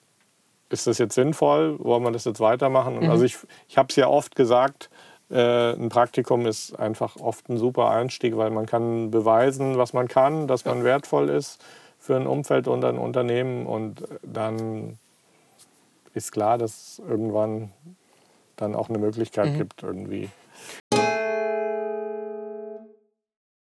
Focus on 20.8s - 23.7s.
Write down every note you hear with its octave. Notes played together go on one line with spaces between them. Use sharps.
A3 G#4